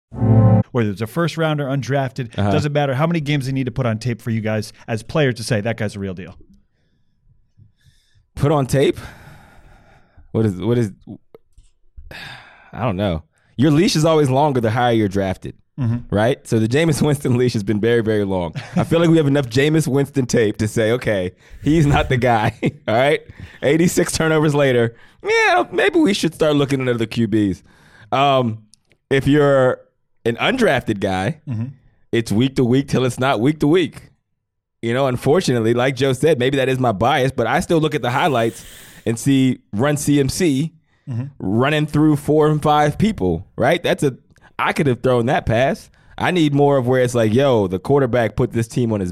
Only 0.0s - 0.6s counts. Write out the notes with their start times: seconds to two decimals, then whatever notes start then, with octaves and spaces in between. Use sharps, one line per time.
0.14 B1 A2 F#3 A3 C4